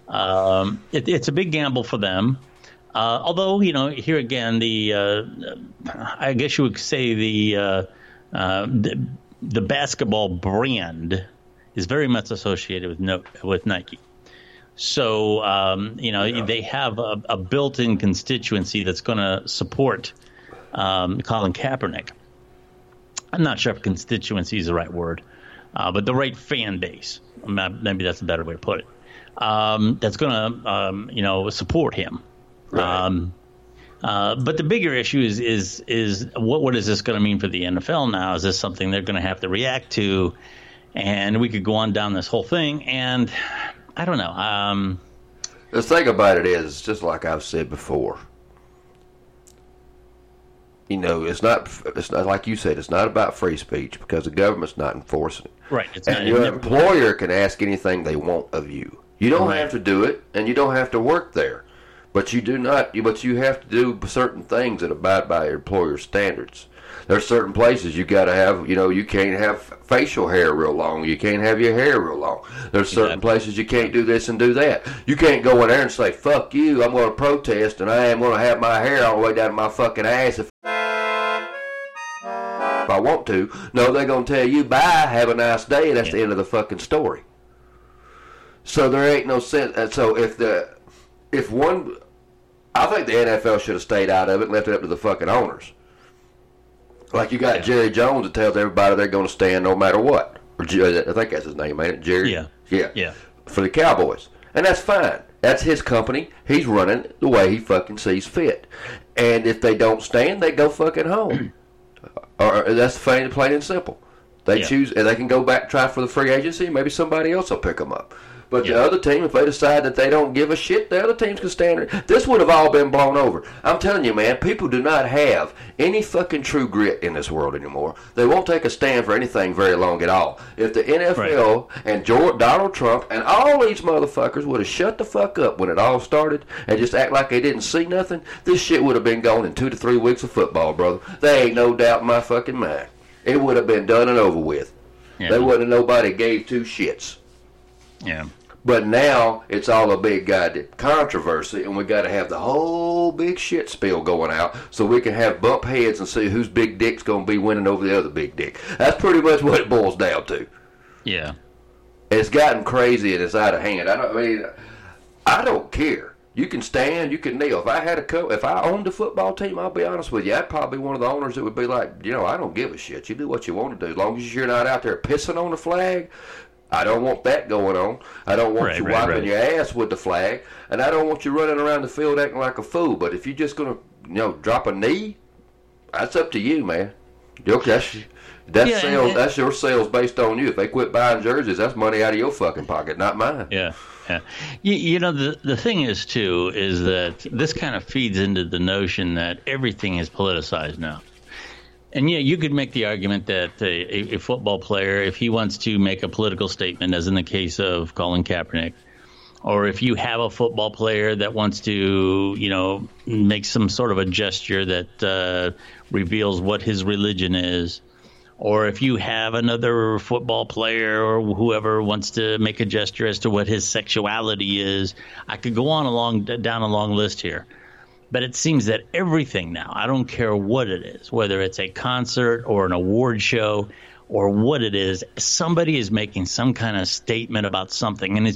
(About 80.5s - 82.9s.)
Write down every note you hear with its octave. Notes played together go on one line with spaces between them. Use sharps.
A3 F4 B4 C5 E5 F5
C#5
A#5 D#6
G3 A#3
G#3 A#3 C#4 E4 G4 B4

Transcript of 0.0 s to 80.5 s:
Um, it, it's a big gamble for them. Uh, although, you know, here again, the, uh, I guess you would say the, uh, uh, the, the, basketball brand is very much associated with, no, with Nike. So, um, you know, yeah. they have a, a built in constituency that's going to support um, Colin Kaepernick. I'm not sure if constituency is the right word, uh, but the right fan base. Maybe that's a better way to put it. Um, that's going to, um, you know, support him. Right. Um, uh, but the bigger issue is is is what what is this going to mean for the NFL now? Is this something they're going to have to react to? And we could go on down this whole thing, and I don't know. Um, the thing about it is, just like I've said before, you know, it's not. It's not like you said. It's not about free speech because the government's not enforcing it. Right. It's and not, your employer can ask anything they want of you. You don't right. have to do it, and you don't have to work there. But you do not. But you have to do certain things that abide by your employer's standards there's certain places you got to have. You know, you can't have facial hair real long. You can't have your hair real long. There's certain places you can't do this and do that. You can't go in there and say "fuck you." I'm going to protest, and I am going to have my hair all the way down to my fucking ass if